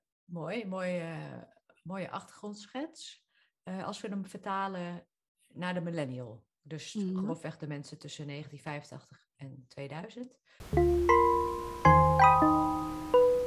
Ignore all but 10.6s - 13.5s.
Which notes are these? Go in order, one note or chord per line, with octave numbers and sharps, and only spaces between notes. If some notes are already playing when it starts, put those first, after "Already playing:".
D2 F4
A#4 B5 C6
E2 D#3 C5 G#5 C6
G5 B5 D#6
D#4
B4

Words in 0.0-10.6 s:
Mooi, mooie, mooie achtergrondschets. Uh, als we hem vertalen naar de millennial, dus mm grofweg de mensen tussen 1985 en 2000,